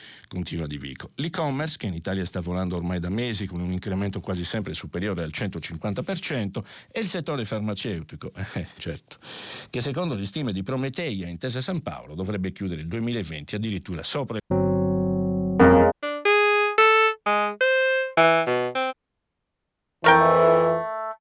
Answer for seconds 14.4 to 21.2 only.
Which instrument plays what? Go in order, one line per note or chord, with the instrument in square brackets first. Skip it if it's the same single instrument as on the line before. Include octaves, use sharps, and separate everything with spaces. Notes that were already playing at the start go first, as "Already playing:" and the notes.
[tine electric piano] G1 F#3 C4
[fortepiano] F2 [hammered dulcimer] C#3 G#3 A#3 [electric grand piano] A#4
[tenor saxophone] D4
G#4
A4
G#3
C5
E3
B2
C4
[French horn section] F2 E3 [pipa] A3 A#4 G5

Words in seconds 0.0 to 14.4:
continua Di Vico. L'e-commerce, che in Italia sta volando ormai da mesi con un incremento quasi sempre superiore al 150%, e il settore farmaceutico, eh, certo, che secondo le stime di Prometeia Intesa San Paolo dovrebbe chiudere il 2020 addirittura sopra